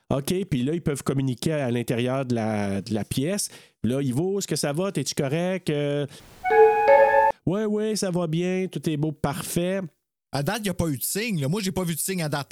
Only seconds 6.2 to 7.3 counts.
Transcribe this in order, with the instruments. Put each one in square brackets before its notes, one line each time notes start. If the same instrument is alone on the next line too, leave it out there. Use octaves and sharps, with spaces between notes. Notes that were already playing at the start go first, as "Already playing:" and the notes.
[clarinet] F#5
[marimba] A4 [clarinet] G#5
[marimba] C#5 [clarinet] A5
[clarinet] G#5
A5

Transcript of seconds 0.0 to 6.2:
OK, puis là, ils peuvent communiquer à l'intérieur de la, de la pièce. Là, Ivo, est-ce que ça va? T'es-tu correct? Euh,